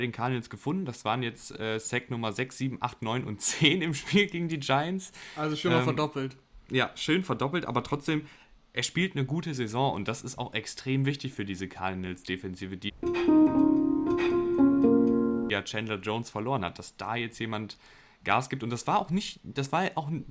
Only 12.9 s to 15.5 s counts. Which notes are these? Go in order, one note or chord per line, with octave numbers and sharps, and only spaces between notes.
F4
D#4
D#4
C#4
F4
F4
C#4
A#3